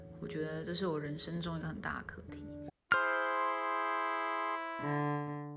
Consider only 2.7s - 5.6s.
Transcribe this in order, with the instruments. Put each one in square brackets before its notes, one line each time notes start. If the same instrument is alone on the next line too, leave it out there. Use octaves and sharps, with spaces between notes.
[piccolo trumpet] E4 [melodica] G#4 C6 [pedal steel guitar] C5 F6
[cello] D3